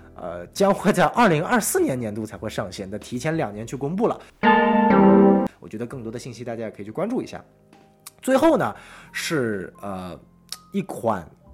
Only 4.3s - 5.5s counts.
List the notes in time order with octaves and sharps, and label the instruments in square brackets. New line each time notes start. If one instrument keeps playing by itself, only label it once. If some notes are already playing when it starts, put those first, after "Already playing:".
[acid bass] G#3 [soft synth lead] A#3 [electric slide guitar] A4 A#4 A5
[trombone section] E2 C4 G4 [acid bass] G3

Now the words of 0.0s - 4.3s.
呃将会在二零二四年年度才会上线，那提前两年去公布了。